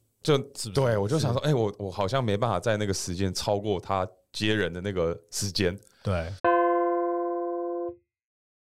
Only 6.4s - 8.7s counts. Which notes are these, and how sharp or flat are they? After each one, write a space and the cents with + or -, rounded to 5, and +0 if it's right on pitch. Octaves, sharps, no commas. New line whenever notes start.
F4 -10 C5 -35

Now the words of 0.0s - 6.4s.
就是对我就想说，哎、我我好像没办法在那个时间超过他接人的那个时间，对。